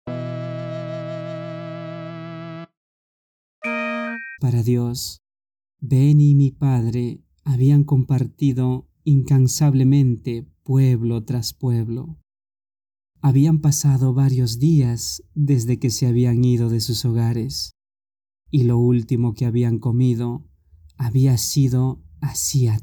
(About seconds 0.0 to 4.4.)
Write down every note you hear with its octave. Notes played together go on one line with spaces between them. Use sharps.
B2 E3 D#5
A#3 D#5 D7 D#7
G6 A#6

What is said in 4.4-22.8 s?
para Dios, Benny y mi padre habían compartido incansablemente pueblo tras pueblo. Habían pasado varios días desde que se habían ido de sus hogares, y lo último que habían comido había sido hacía